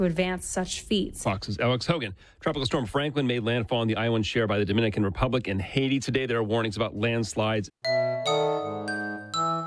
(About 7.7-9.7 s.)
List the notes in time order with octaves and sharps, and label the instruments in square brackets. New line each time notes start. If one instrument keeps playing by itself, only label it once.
[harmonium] B2 [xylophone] E5
[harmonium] D#3 A4 [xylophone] D5 F#5 D#6
[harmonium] G#2
[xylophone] G6
[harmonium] E3 [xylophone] E6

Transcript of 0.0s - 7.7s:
advance such feats. Fox's Alex Hogan. Tropical storm Franklin made landfall on the island share by the Dominican Republic and Haiti. Today, there are warnings about landslides